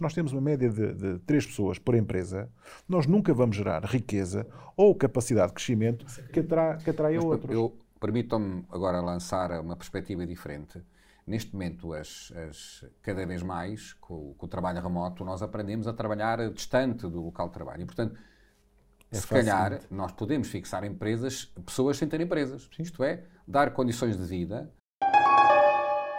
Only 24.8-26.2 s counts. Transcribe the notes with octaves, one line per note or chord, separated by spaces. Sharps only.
G5
G#5
C#6
G#5
D5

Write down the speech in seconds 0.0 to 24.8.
nós temos uma média de, de 3 pessoas por empresa, nós nunca vamos gerar riqueza ou capacidade de crescimento que, atrai, que atraia Mas, outros. Eu permitam-me agora lançar uma perspectiva diferente. Neste momento, as, as- cada vez mais, com, o- com o trabalho remoto, nós aprendemos a trabalhar distante do local de trabalho. E, portanto, se fácil. calhar, nós podemos fixar empresas, pessoas sem ter empresas. Isto é, dar condições de vida,